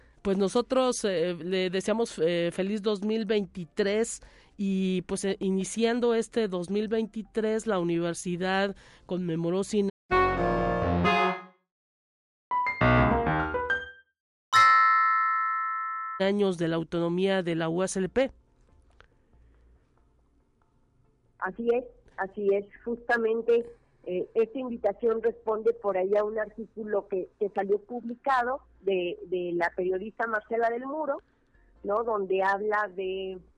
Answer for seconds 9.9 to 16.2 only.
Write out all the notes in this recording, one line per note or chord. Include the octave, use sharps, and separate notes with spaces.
F#1 F#3 F#4
A#2 D#3 F3
F2
F#3 F4 G#4
B5
C7
B1
C#2
A#3
D#2
F6
B4
G6
C6 E6 A6 A#6 C7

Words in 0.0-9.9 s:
Pues nosotros eh, le deseamos eh, feliz 2023 y pues eh, iniciando este 2023 la universidad conmemoró 100